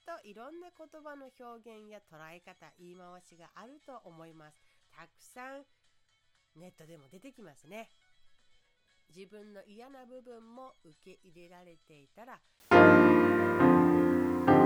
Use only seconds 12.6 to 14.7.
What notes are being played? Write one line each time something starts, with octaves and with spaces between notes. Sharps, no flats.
G2 F3 A#3 D#4 F4
F2 D3 F3 C4
D3 F3 C4 D#4 G4